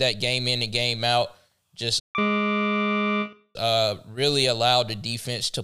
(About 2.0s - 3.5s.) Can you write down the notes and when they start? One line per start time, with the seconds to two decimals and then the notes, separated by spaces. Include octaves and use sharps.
2.15 G#3 D6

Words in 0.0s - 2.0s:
that game in and game out. Just